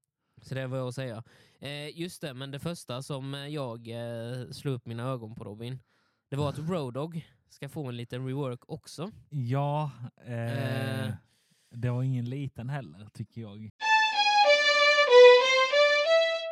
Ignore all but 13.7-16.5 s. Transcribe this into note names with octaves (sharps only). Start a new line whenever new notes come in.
A5
G#5
D5
B4
C5
D5
E5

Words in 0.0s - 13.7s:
så det var jag att säga. Eh, just det, men det första som eh, jag eh, slog upp mina ögon på Robin, det var att Roadog ska få en liten rework också. Ja, eh, Eh. det var ingen liten heller tycker jag.